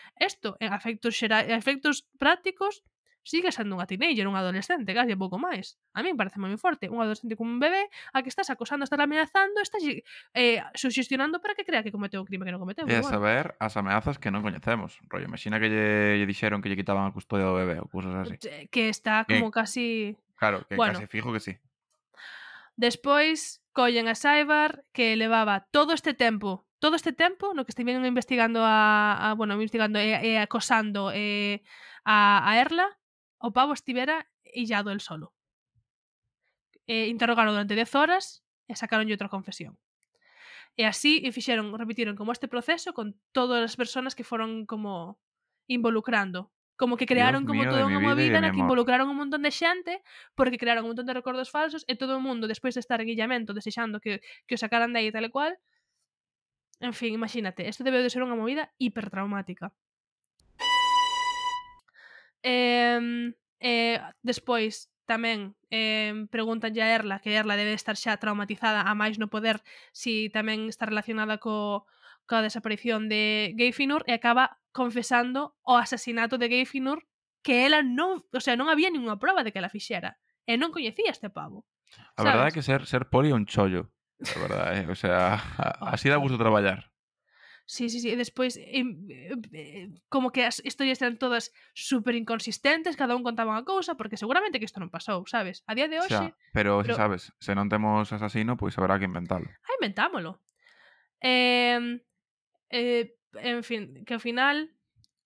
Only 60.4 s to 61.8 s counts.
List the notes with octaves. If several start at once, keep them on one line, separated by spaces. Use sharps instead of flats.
B5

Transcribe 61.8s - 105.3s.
Eh, Eh, despois, tamén eh, preguntanlle a Erla, que Erla debe estar xa traumatizada a máis no poder si tamén está relacionada co, coa desaparición de Gayfinur e acaba confesando o asasinato de Gayfinur que ela non, o sea, non había ninguna prova de que ela fixera e non coñecía este pavo. A verdade é que ser ser poli é un chollo, a verdade, eh? o sea, así dá gusto traballar. Sí, sí, sí. E despois, eh, eh, como que as historias eran todas super inconsistentes, cada un contaba unha cousa, porque seguramente que isto non pasou, sabes? A día de hoxe... Xa, pero, pero, se sabes, se non temos asasino, pois habrá que inventalo. Ah, inventámolo. Eh, eh, en fin, que ao final,